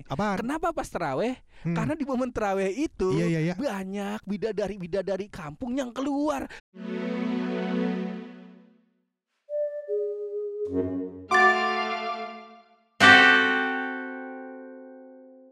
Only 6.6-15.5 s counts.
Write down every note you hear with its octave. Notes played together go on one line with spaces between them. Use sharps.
F#3 A3 B3
D5
G#4
F#2
A3 F#4 F5 C6 D6 A6
C4 F#4 G4 A4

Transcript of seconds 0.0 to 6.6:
Apaan? Kenapa pas teraweh? Hmm. Karena di momen teraweh itu Iya, iya, iya. banyak bidadari-bidadari kampung yang keluar.